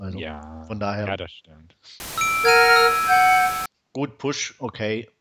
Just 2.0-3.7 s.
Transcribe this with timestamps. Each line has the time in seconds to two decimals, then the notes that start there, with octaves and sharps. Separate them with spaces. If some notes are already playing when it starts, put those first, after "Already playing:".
2.18 E6 D7
2.45 A#4 F#5 F6 G#6 D#7
2.76 E6
3.07 F#5 G6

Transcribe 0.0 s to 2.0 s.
Also ja, von daher. Ja, das stimmt.